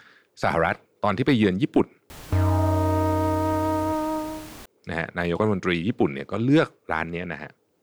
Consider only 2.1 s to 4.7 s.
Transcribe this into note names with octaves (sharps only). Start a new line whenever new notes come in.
F#2 D#4